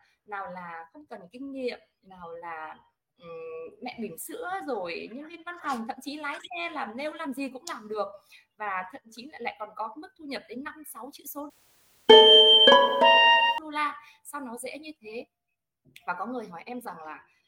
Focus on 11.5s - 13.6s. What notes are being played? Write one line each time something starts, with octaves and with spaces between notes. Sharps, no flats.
A4 D#5 G7
C#5 B5
E5 A#5